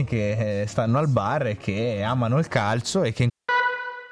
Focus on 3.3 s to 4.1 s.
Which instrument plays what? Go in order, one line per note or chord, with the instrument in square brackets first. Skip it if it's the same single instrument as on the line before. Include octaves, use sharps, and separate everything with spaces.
[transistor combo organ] B4